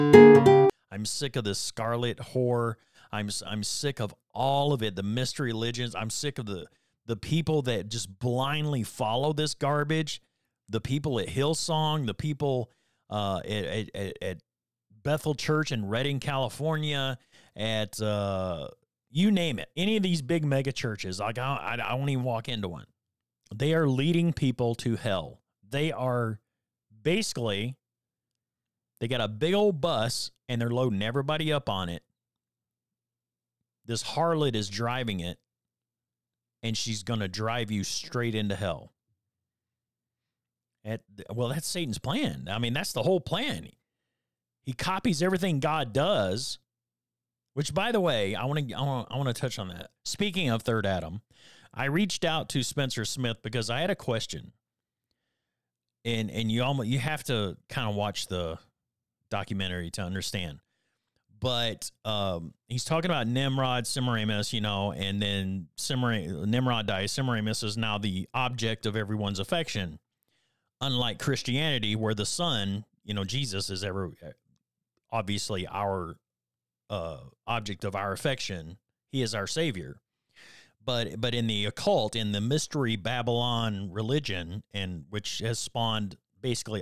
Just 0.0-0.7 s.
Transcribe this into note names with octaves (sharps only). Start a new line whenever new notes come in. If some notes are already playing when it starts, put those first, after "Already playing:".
Already playing: D3
A#3 G#4
C#3
G4